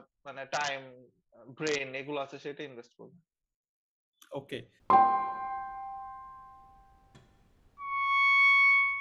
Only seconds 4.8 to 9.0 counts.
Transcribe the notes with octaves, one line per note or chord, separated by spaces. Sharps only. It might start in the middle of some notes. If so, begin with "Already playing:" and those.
G5 C6
C#6